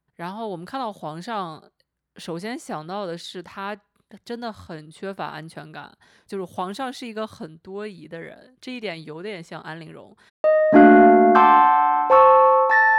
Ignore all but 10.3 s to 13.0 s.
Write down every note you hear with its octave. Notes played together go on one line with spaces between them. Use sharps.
D#5
A3 A#3 D4 F#4 F5 F#6
F#5 A5 C6 D6 E6 G6
C5 A5 C#6 E6
A5 A6 A#6